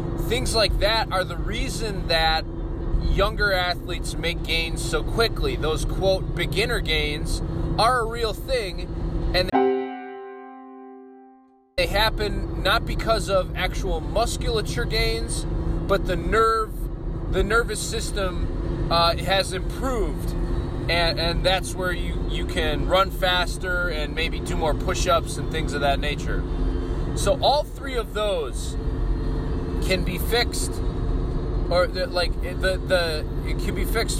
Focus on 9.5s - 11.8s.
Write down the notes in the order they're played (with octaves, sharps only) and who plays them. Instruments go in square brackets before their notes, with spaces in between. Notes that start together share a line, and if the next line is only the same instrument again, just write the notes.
[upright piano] C4 G4 F#5